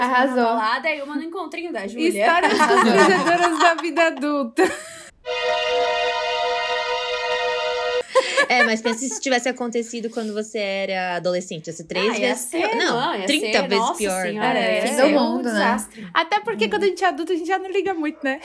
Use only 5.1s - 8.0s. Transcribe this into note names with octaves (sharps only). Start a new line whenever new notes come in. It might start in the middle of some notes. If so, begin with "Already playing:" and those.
B4 D#5 F5 A#5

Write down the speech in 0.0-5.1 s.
Arrasou. Uma balada e uma no encontrinho da Júlia. Histórias constrangedoras da vida adulta.